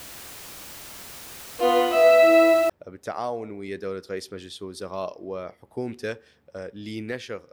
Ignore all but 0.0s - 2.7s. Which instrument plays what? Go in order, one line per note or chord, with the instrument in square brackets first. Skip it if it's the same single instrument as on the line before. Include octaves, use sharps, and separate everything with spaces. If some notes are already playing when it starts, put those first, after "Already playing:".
[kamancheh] B3 F4 [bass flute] B4
[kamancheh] E5
[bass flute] E4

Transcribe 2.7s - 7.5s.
بالتعاون ويا دولة رئيس مجلس الوزراء وحكومته لنشر